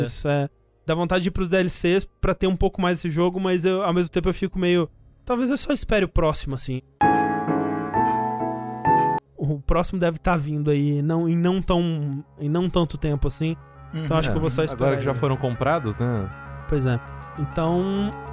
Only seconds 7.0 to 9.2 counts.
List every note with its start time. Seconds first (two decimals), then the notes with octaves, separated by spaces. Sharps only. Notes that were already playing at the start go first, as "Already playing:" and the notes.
7.01 G#2 E3 A3 C#4 G#5
7.47 G#2 E3 A3 C#4
7.94 B2 A3 E4 A4 A5
8.39 B2 A3 E4 A4
8.85 C#3 E3 G#3 B3 F#4 A5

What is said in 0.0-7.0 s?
É isso, é. Dá vontade de ir pros DLCs pra ter um pouco mais esse jogo, mas eu, ao mesmo tempo eu fico meio. Talvez eu só espere o próximo, assim.